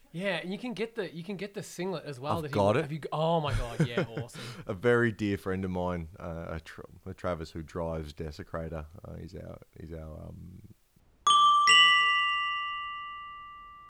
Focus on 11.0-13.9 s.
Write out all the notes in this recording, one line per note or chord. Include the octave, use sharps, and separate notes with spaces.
D6 G7
B6 F7 F#7